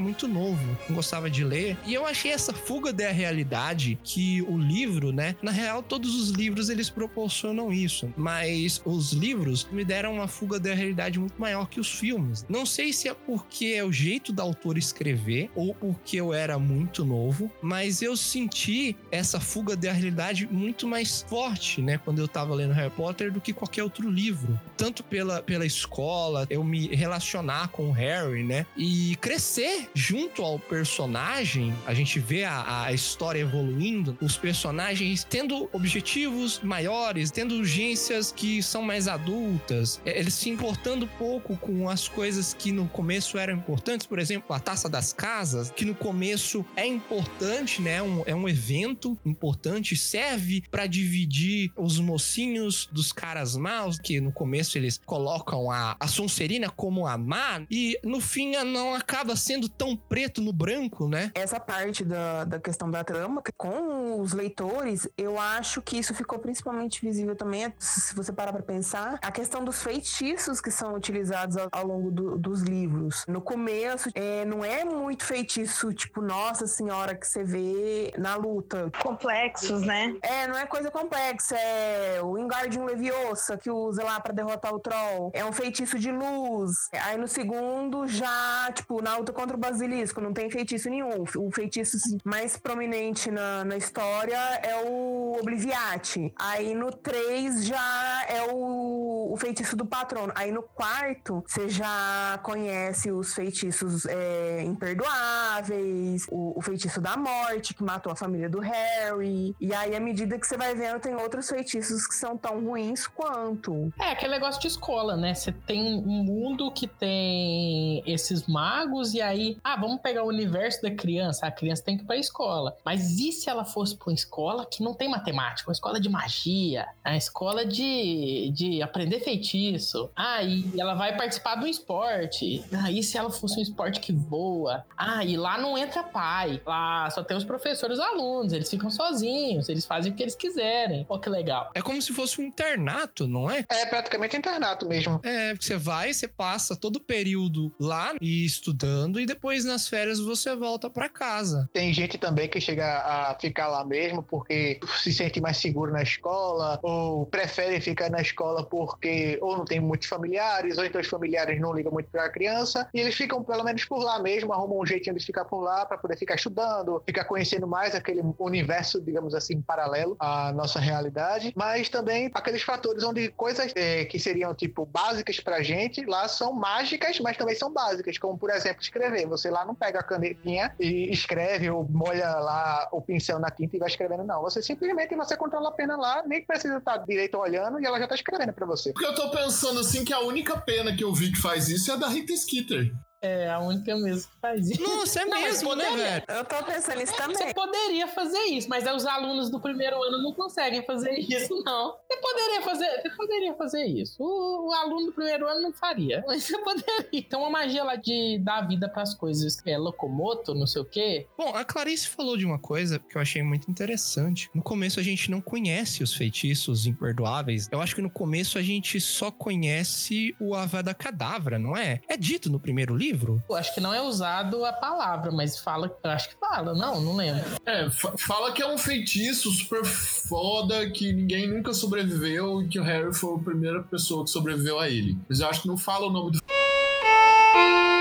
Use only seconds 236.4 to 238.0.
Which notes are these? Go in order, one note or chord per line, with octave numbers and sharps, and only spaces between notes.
C#5
A4
F4